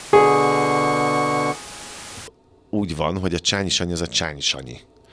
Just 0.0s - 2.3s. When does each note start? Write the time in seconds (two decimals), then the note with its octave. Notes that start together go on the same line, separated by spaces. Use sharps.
0.13 B2 D3 G#4 C#6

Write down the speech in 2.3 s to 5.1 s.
úgy van, hogy a Csányi Sanyi az a Csányi Sanyi.